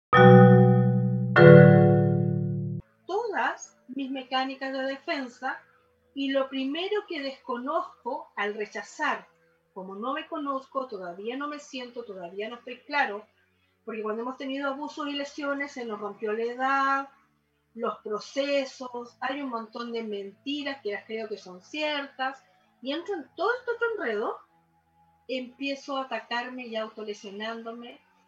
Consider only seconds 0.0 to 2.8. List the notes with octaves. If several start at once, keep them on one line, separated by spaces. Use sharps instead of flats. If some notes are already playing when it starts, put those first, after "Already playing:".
B2 F#3 G3 F#4
A2 D3 F#3 F4 G#4 B4